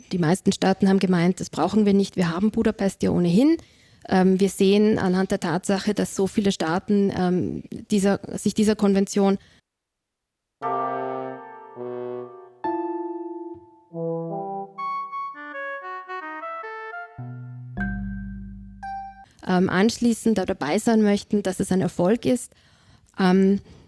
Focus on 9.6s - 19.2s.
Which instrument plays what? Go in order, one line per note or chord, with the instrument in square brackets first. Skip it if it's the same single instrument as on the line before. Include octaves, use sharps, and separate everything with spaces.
[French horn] C3 [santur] A#3 G4 A4
[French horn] B2
[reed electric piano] E4 F4 A5
[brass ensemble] E3
[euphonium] G3
[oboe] C#6
C#6
D4
C#5
F#4
F#4
D#4
E5
A4
F5
[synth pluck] B2
[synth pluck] G#1 [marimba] G3 G6
[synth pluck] G5